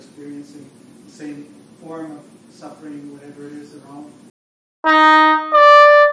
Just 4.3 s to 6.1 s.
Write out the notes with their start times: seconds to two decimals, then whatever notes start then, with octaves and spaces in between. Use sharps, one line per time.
4.87 D#4
5.53 D5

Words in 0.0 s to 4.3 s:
experiencing the same form of suffering, whatever it is around,